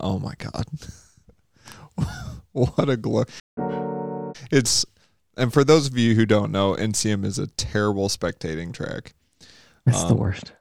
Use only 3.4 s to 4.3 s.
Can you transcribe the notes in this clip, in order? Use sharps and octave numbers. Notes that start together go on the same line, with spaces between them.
D3 F#3 A#3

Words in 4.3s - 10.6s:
It's and for those of you who don't know, NCM is a terrible spectating track. That's the Um, worst.